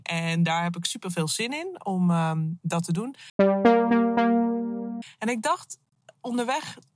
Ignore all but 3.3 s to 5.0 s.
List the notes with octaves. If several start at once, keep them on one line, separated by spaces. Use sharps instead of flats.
G3
A#3
A#3
A#3